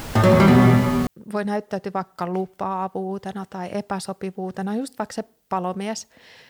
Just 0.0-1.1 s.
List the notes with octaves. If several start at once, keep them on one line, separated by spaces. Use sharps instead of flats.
A2
F#3
E2
G3
B2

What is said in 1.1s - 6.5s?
voi näyttäytyä vaikka lupaavuutena tai epäsopivuutena, just vaikka se palomies–